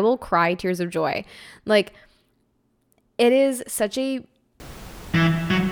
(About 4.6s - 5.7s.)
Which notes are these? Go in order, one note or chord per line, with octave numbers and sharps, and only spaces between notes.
E3
F#3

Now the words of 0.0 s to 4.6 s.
will cry tears of joy. Like it is such a